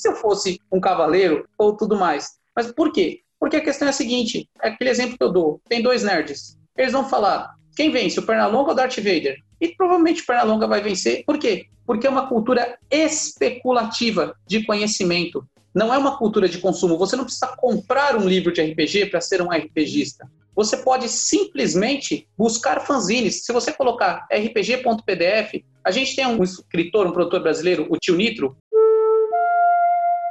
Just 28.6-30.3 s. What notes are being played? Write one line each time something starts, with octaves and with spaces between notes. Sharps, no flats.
A4
F5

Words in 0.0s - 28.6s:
E se eu fosse um cavaleiro ou tudo mais? Mas por quê? Porque a questão é a seguinte: é aquele exemplo que eu dou. Tem dois nerds. Eles vão falar: quem vence, o Pernalonga ou Darth Vader? E provavelmente o Pernalonga vai vencer. Por quê? Porque é uma cultura especulativa de conhecimento. Não é uma cultura de consumo. Você não precisa comprar um livro de RPG para ser um RPGista. Você pode simplesmente buscar fanzines. Se você colocar rpg.pdf, a gente tem um escritor, um produtor brasileiro, o tio Nitro,